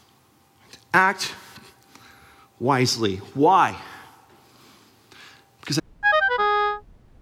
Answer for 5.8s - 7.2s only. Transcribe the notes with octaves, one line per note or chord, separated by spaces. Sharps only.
G#5
D#5
G5
B4
G#4